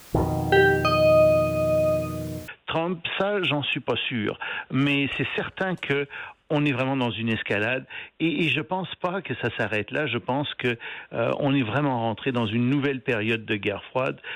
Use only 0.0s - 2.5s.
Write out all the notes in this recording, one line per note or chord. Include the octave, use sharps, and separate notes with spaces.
F2 B2 D#3
G4
D#5